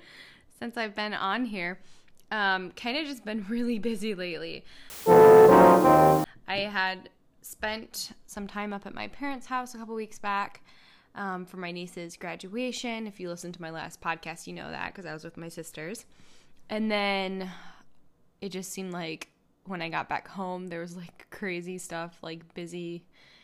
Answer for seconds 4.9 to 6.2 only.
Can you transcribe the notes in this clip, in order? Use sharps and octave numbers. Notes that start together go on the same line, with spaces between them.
G#1 B2 F3 B3 A4
A#2 F3 F#3 C#4 D#4 C5
D#2 C4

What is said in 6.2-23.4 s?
I had spent some time up at my parents' house a couple weeks back um, for my niece's graduation. If you listen to my last podcast, you know that because I was with my sisters. And then it just seemed like when I got back home, there was like crazy stuff, like busy,